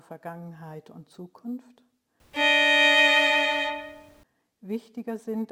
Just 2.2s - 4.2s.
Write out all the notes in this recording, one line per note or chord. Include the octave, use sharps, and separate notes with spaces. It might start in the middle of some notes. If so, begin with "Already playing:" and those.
D4 D#5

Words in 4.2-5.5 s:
wichtiger sind